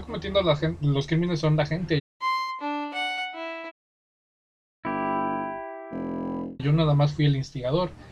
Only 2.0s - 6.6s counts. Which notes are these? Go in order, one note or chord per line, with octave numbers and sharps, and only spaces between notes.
C6
D4
F#5
E4
G1 E4 G4
F1